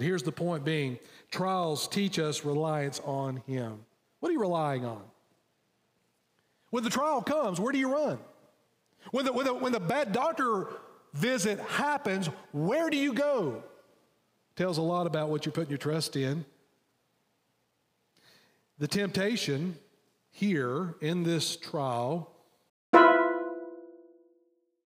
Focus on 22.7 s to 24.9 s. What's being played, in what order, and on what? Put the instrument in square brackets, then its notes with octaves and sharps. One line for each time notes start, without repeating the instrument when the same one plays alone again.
[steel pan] E4 F4 B4 E5